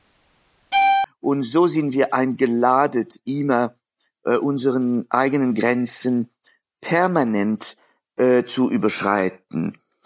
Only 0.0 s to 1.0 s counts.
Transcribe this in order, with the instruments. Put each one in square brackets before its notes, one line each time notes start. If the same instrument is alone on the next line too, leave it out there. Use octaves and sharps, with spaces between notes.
[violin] G5